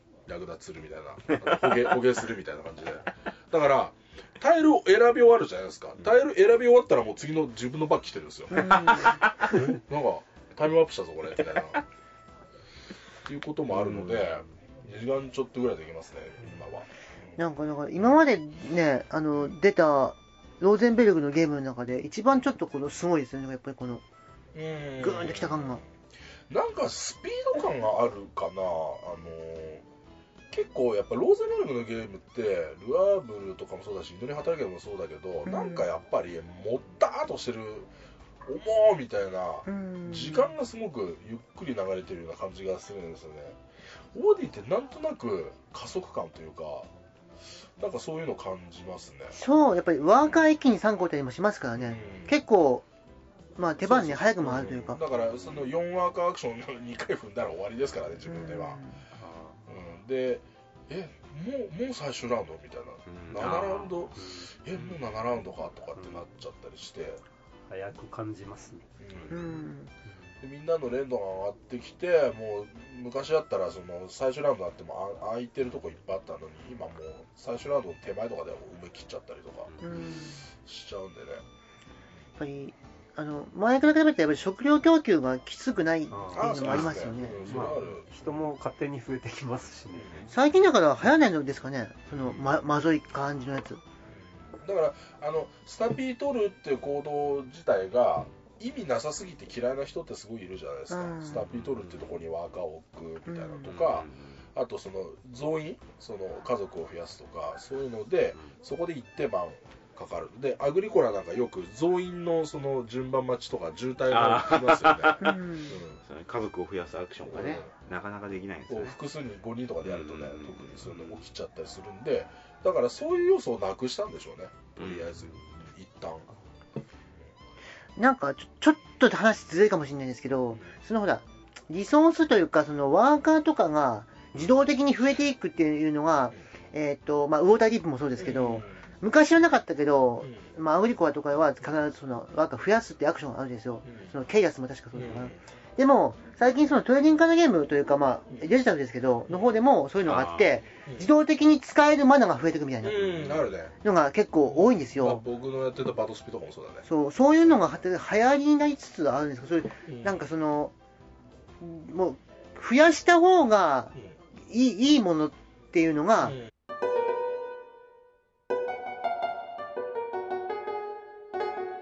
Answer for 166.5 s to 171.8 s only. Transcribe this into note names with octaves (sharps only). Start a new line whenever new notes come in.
D5
B4
A#4
B4
B4
F#5
F#5
F5
F5
D5
B4
A#4
F#4
F#4
G#4
G#4
F#4
G#4
F#4